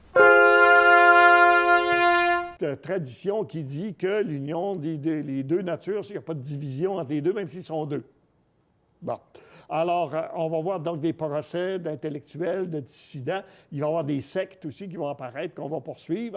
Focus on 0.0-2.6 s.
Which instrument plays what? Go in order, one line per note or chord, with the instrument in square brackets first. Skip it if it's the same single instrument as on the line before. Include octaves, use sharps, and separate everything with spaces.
[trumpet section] F4 [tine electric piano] G#4 C5 [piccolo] F6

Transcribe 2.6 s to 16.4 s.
tradition qui dit que l'union des deux natures, il n'y a pas de division entre les deux, même s'ils sont deux. Bon. Alors, euh, on va voir donc des procès d'intellectuels, de dissidents. Il va y avoir des sectes aussi qui vont apparaître, qu'on va poursuivre.